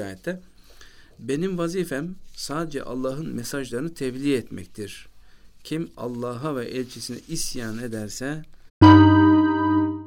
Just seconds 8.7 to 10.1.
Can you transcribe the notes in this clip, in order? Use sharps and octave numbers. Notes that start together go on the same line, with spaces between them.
G2 D#4 B5 G6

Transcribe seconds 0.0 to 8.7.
ayette benim vazifem sadece Allah'ın mesajlarını tebliğ etmektir. Kim Allah'a ve elçisine isyan ederse